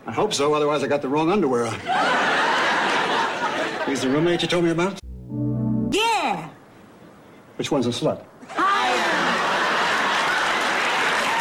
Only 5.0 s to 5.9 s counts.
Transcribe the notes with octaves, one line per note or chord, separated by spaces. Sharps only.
B1
B2 A3 D4
B1